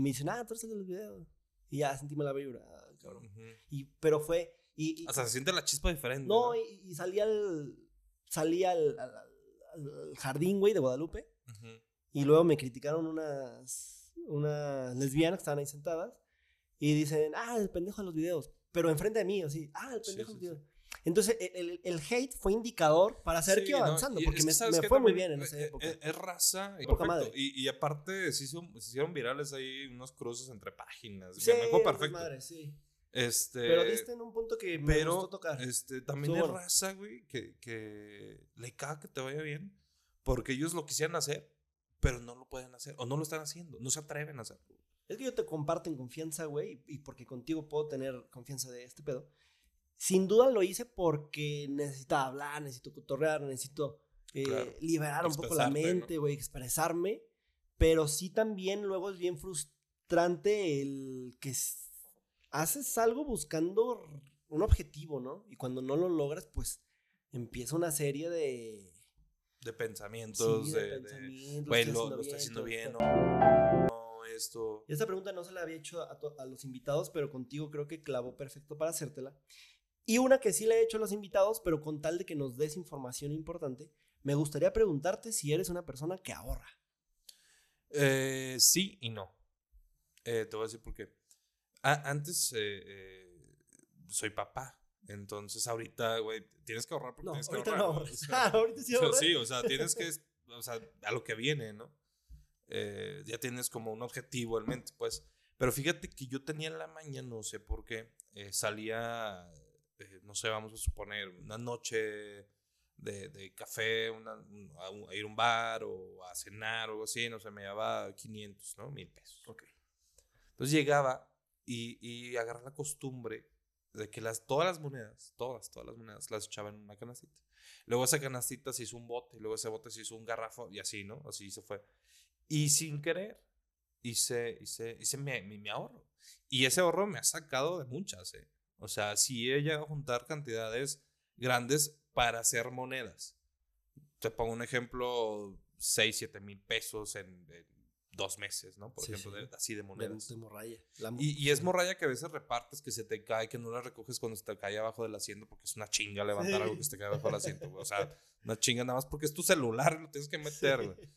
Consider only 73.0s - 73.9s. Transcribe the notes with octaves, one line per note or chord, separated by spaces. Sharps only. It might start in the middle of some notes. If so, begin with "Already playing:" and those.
Already playing: D2 D5 F5
C3 F3
D2 E5 G5
C3 F3